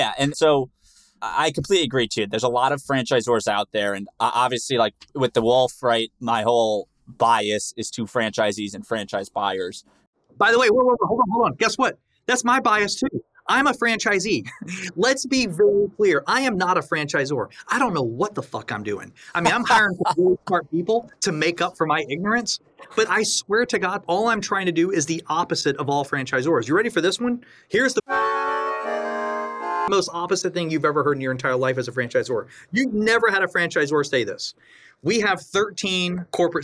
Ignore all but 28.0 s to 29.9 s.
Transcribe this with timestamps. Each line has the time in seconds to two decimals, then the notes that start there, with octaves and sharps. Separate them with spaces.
28.09 C#4 F#4 A4 G5
28.22 A5
28.34 G#5
28.47 D5
28.65 D#5
28.78 C#5
28.84 A#3 D#4 G#4 D5
29.04 C5
29.59 D4 F4 G#4